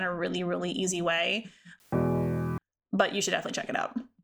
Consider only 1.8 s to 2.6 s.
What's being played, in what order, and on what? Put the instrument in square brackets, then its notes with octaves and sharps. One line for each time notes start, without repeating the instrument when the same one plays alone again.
[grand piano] E2 B2 G#3